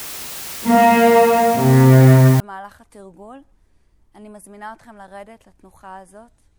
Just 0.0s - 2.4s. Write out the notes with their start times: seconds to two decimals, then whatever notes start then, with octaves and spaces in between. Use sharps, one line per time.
0.67 A#3
1.55 C3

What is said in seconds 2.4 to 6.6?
במהלך התרגול, אני מזמינה אתכם לרדת לתנוחה הזאת.